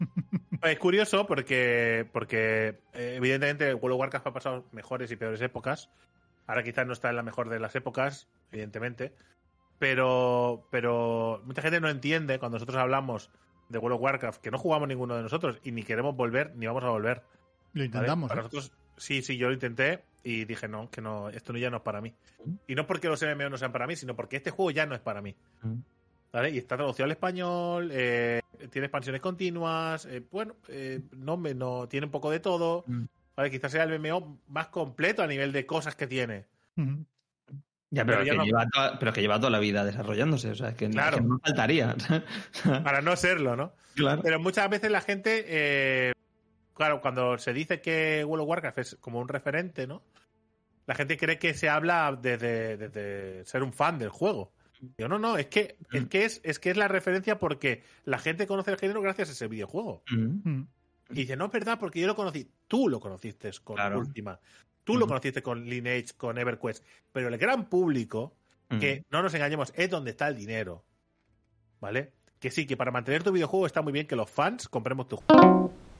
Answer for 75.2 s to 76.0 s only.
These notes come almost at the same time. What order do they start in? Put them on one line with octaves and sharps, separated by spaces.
D#4 C4 F4 F#3